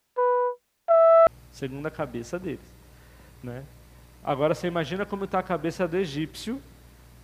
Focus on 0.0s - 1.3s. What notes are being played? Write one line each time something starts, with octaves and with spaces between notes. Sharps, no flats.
B4
E5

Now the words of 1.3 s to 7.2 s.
segundo a cabeça deles. Né? Agora você imagina como está a cabeça do egípcio